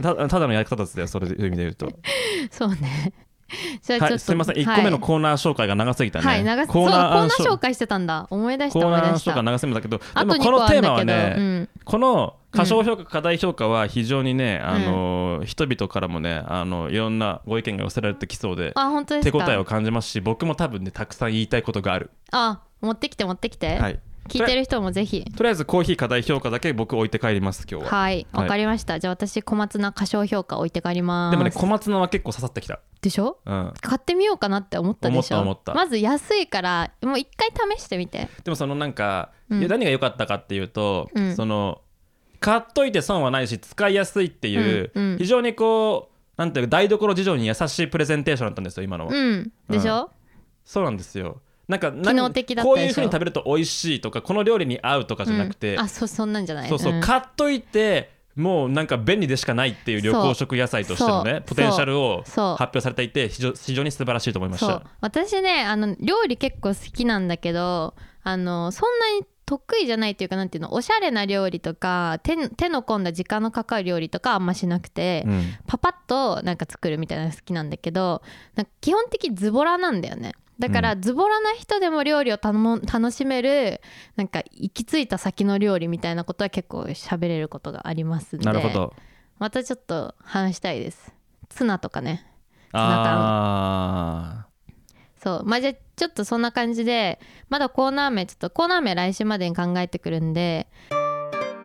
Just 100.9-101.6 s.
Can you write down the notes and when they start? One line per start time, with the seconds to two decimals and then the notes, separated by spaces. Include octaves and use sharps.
100.91 D3 D5
101.32 G3 A#3 D5
101.41 C5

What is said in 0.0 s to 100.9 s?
たただのやり方ですよそれいう意味で言うと、そうねじゃあちょっと、はい、すみません。1個目のコーナー紹介が長すぎたね、はい、長すコーナー紹介してたんだ。思い出したコーナー紹介長すぎたけどあと2でもこのテーマはね、うん、この過小評価、過大評価は非常にね、あの人々からもねあのいろんなご意見が寄せられてきそうであ本当ですか？手応えを感じますし僕も多分ねたくさん言いたいことがある、あ持ってきて持ってきて、はい、聞いてる人もぜひ。とりあえずコーヒー過大評価だけ僕置いて帰ります今日は、はいわかりました、じゃあ私小松菜過小評価置いて帰ります。でもね小松菜は結構刺さってきた、でしょ？うん、買ってみようかなって思ったでしょ？思った思った。まず安いからもう一回試してみて。でもそのなんか、うん。何が良かったかっていうと、うん。その買っといて損はないし使いやすいっていう、うんうん。非常にこうなんていうか台所事情に優しいプレゼンテーションだったんですよ今のは、うん。でしょ、そうなんですよなんかこういう風に食べると美味しいとかこの料理に合うとかじゃなくて、うん。あそそんなんじゃない？そうそう、ん。買っといてもうなんか便利でしかないっていう緑黄色野菜としてのねポテンシャルを発表されていて非常非常に素晴らしいと思いました。私ねあの料理結構好きなんだけどあのそんなに得意じゃないっていうかなんていうのおしゃれな料理とか手手の込んだ時間のかかる料理とかあんましなくて、うん。パパッとなんか作るみたいなの好きなんだけどなんか基本的にズボラなんだよねだからズボラな人でも料理を楽しめるなんか行き着いた先の料理みたいなことは結構喋れることがありますんでなるほど。またちょっと話したいです。ツナとかね。あそう。まあじゃあちょっとそんな感じでまだコーナー名ちょっとコーナー名来週までに考えてくるんで